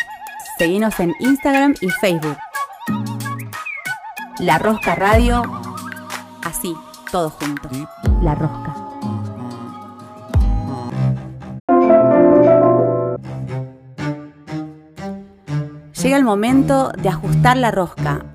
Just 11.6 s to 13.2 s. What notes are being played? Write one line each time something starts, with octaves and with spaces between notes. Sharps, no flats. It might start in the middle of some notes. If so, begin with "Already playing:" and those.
C4 F4
A3
E4
C3
F3 D4
B2 D4
D4 E4
B2 F4
B3 G4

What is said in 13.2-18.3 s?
Llega el momento de ajustar la rosca.